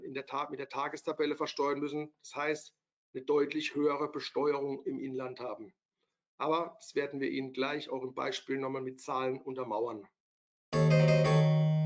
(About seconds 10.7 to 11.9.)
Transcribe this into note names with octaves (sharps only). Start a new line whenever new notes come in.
D#2 A4 C#5
C5 D#5
F#3
C5 D#5
D#3 A4 C#5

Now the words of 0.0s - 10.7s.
in der mit der Tagestabelle versteuern müssen. Das heißt, eine deutlich höhere Besteuerung im Inland haben. Aber das werden wir Ihnen gleich auch im Beispiel nochmal mit Zahlen untermauern.